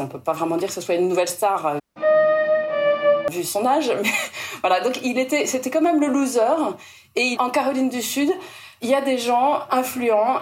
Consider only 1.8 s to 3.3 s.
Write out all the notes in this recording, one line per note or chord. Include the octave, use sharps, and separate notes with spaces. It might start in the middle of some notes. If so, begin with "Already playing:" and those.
D#5
D5